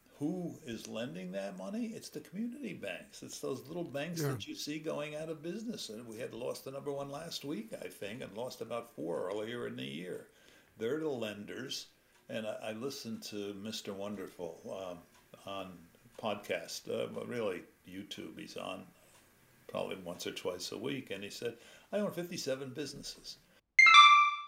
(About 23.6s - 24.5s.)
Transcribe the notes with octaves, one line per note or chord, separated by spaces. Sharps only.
C7
E6
D6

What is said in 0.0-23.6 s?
who is lending that money? It's the community banks. It's those little banks Yeah. that you see going out of business. And we had lost the number one last week, I think, and lost about four earlier in the year. They're the lenders. And I, I listened to Mr. Wonderful um, on podcast, uh, but really YouTube. He's on probably once or twice a week. And he said, I own 57 businesses.